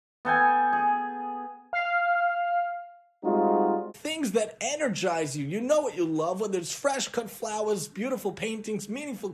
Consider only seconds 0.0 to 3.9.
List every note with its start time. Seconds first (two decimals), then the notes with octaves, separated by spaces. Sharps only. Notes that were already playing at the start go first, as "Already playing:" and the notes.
0.25 B3 A4 G5 G#5
0.73 G#4
1.73 F5
3.23 G3 G#3 C4 D#4 F4 F#4